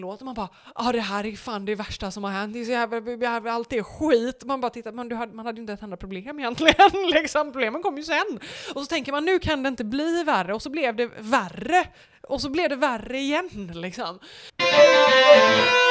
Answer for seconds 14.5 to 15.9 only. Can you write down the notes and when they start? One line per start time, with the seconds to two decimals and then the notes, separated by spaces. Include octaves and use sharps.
14.60 F4 C5
14.71 D4 E4 D5
14.85 C5
14.92 D4
15.08 C4 C5
15.24 D5
15.33 A3 C5
15.47 E4
15.57 F4 B4